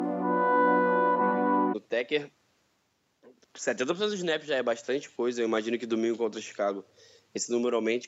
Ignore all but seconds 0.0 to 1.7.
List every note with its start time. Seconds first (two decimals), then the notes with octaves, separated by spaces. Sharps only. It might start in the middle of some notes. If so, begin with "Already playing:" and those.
Already playing: F#3 B3 D4 F4
0.25 B4
1.17 G3 B3 D4 F#4 B4